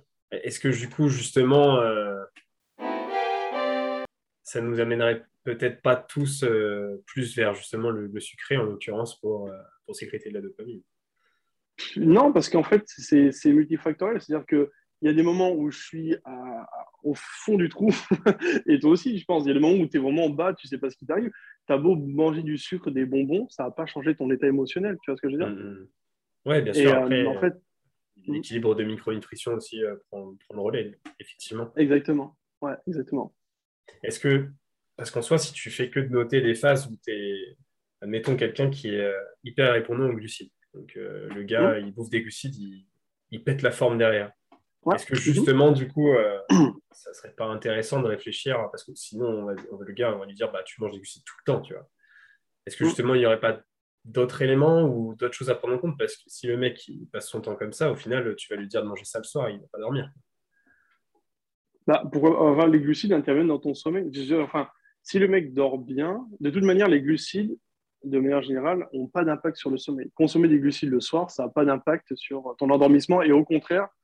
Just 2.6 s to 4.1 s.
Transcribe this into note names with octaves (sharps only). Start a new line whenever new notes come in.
A3 B3 C4 D#4 E4 F#4
G4 A#4 B4 F5 G5 G#5
C4 G4 D5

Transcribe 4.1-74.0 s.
ça nous amènerait peut-être pas tous euh, plus vers justement le, sucré, en l'occurrence, pour, euh, pour sécréter de la dopamine? Non, parce qu'en fait, c'est multifactoriel. C'est-à-dire qu'il y a des moments où je suis au fond du trou, et toi aussi, je pense. Il y a des moments où tu es vraiment en bas, tu sais pas ce qui t'arrive. Tu as beau manger du sucre, des bonbons, ça va pas changer ton état émotionnel. Tu vois ce que je veux dire? Mmh, mmh. Oui, bien sûr. Après, en fait, l'équilibre de micronutrition aussi prend, prend, le relais, effectivement. Exactement. Ouais, exactement. Est-ce que, parce qu'en soi, si tu fais que de noter des phases où tu es, admettons, quelqu'un qui est euh, hyper répondant aux glucides, donc euh, le gars, il bouffe des glucides, il, pète la forme derrière. Est-ce que justement, du coup, euh, ça serait pas intéressant de réfléchir, parce que sinon, le gars, on va lui dire, bah, tu manges des glucides tout le temps, tu vois. Est-ce que justement, il n'y aurait pas d'autres éléments ou d'autres choses à prendre en compte Parce que si le mec il passe son temps comme ça, au final, tu vas lui dire de manger ça le soir, il va pas dormir. Bah, pour les glucides interviennent dans ton sommeil. Enfin, si le mec dort bien, de toute manière, les glucides, de manière générale, n'ont pas d'impact sur le sommeil. Consommer des glucides le soir, ça n'a pas d'impact sur ton endormissement et au contraire,